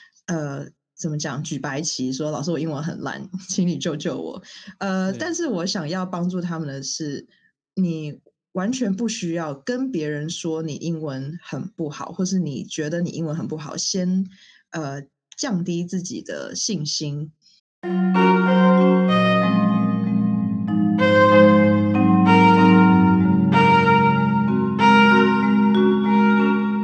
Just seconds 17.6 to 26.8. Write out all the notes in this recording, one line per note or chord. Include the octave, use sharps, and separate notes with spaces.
F#3 F4
C#4 F#4 A#4
F#3 C5
C#4 F#4
A#2 D#5
F3 G#3 C4
A#2
F3 G#3 C4
G#2
F3 G#3 D#4
G#2 C5
F3 G#3 D#4
G#2
F#3 C4 D#4
G#2 A#4
F#3 C4 D#4
F#2
C#3 G#3
F#2 A#4
C#3 G#3
G#3
C4 F#4
G#3 A#4
C4 F#4
G#3
C#4 F#4
G#3 A#4
C#4 F#4